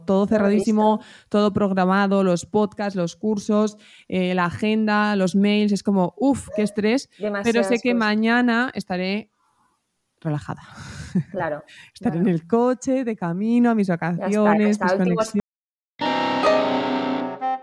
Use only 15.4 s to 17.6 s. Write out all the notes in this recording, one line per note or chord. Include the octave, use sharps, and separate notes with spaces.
B2 E3 C4 D4 A#5
C3 F#3 G#4 D5 D#5
C4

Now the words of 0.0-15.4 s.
todo cerradísimo, todo programado, los podcasts, los cursos, eh, la agenda, los mails, es como, uff, qué estrés, pero Demasiadas sé que cosas. mañana estaré relajada. Claro. Estaré claro. en el coche, de camino a mis está, vacaciones, está, mis el último conexiones.